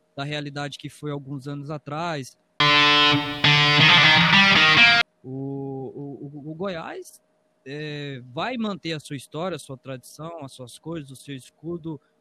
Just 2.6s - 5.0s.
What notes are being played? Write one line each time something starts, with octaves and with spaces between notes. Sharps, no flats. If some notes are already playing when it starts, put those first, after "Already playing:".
Already playing: D3
D3
D#3
F3
D3
D#3
G3
D#3
A#3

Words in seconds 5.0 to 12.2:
O, o, o Goiás é, vai manter a sua história, a sua tradição, as suas cores, o seu escudo,